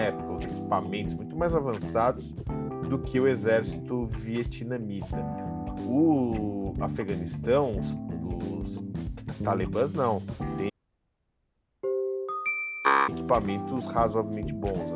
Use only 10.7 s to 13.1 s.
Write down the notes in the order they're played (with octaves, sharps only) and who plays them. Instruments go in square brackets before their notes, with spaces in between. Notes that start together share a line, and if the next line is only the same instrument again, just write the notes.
[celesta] G4 C5
D#6
D7
[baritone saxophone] C#2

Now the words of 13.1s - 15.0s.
equipamentos razoavelmente bons